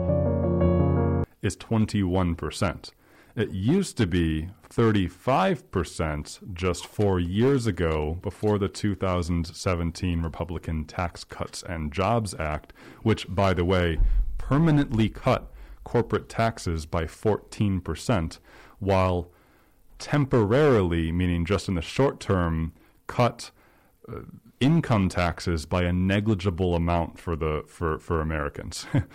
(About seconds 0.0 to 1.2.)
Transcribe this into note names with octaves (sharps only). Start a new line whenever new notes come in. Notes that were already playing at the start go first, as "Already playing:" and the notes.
Already playing: F2 C#5
C#3 D5
A#3 C#5
F3 C#5
F2 C#5
C#3
A#3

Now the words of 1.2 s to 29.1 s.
is 21%. It used to be 35% just four years ago before the 2017 Republican Tax Cuts and Jobs Act, which, by the way, permanently cut corporate taxes by 14%, while temporarily, meaning just in the short term, cut uh, income taxes by a negligible amount for the for for Americans.